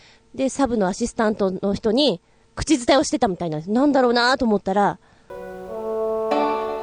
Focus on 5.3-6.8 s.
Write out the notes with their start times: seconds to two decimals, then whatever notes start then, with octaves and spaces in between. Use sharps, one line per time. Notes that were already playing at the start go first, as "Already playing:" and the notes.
Already playing: F#3 B4
5.68 A3
6.31 D4 F#4 A4 D5